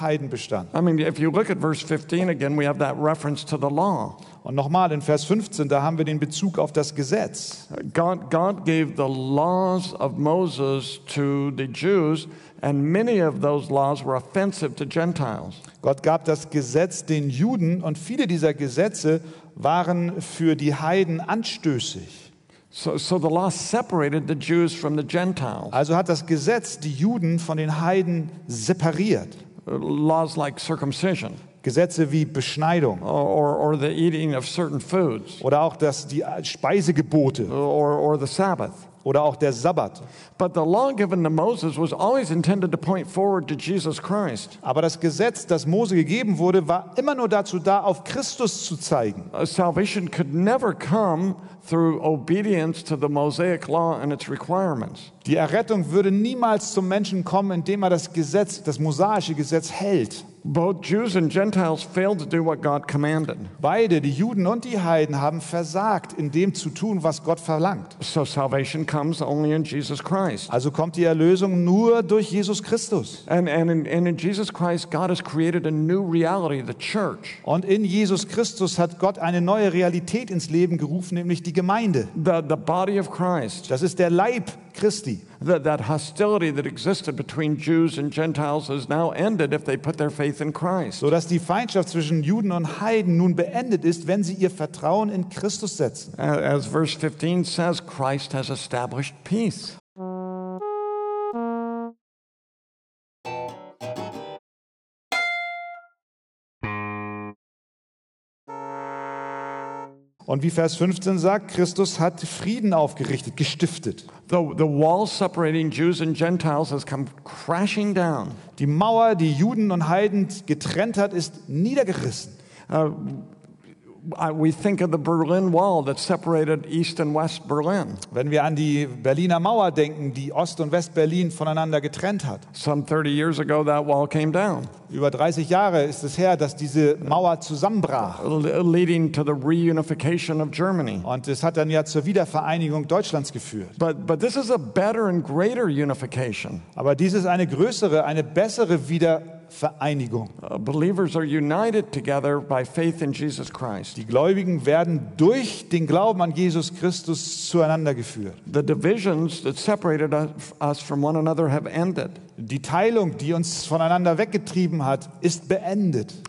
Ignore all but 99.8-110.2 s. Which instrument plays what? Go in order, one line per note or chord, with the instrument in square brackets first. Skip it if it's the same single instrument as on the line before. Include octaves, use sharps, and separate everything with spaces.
[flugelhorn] F#3
G#4
A#3
[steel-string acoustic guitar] F2 B2 B4 F#5 G5 A5
D3 F#3
G2 B2 A3 D#4 B4 G5
D2 G#2 F#3 F#4 G#4 A4
D2 D3 D#3 G4 B4
[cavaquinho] F5
[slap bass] G#2
[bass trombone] C#3 [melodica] A4 A#4